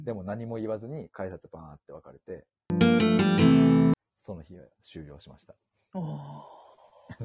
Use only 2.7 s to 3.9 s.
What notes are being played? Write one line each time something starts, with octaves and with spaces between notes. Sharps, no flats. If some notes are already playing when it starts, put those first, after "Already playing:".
Already playing: G2 F3
A#3
A3
G3
E2 C3 E3 A3